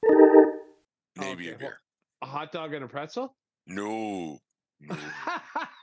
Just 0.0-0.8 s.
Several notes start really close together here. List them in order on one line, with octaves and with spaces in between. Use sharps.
A4 A#4 D#4 G4